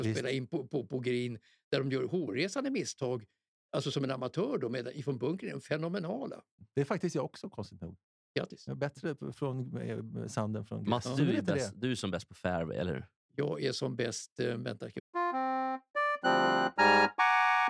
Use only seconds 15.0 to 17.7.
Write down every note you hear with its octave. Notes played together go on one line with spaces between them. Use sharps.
F4
C4
D5
D2 F3 G3 C4 F#6
G#2 G3 G#5 A#5 F6
F#5 G#5 A#5 C#6 D6